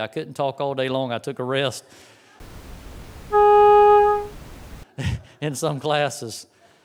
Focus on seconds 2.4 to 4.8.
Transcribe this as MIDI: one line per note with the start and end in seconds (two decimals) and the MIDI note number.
3.32 4.27 68